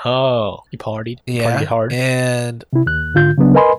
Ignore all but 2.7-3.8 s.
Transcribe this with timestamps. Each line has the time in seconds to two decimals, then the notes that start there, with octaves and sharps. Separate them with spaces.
2.73 C3 E4
2.86 D#2 F#6
3.14 G#2 D3 F4 G6
3.38 C#3 F#3 B3 D4
3.55 A#4 B4 D#5 G#5 B5 C6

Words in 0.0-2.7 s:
Oh, you partied? Yeah, Partied hard? and